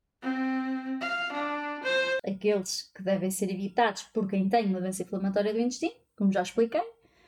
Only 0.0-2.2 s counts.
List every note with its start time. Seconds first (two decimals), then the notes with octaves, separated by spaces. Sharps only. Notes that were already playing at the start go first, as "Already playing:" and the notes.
0.22 C4
1.01 F5
1.32 D4
1.83 C5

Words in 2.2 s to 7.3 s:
aqueles que devem ser evitados por quem tem uma doença inflamatória do intestino, como já expliquei.